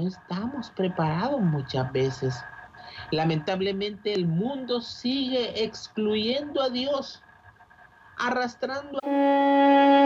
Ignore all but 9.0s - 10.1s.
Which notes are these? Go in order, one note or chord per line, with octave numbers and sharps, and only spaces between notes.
C#4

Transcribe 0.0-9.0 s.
estamos preparados muchas veces. Lamentablemente el mundo sigue excluyendo a Dios, arrastrando